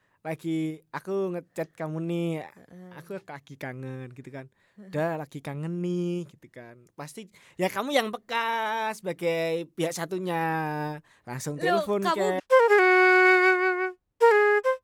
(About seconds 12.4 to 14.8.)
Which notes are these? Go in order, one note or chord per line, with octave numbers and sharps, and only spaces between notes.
C5
A#4
G#4
F#4
A#4
G#4
C5